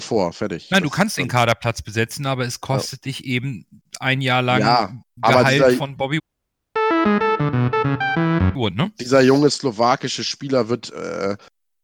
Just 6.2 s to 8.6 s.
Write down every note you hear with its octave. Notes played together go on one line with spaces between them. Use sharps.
A4
E4
G#3
A4
D3
B2
A4
C#3
G5
E3
F#2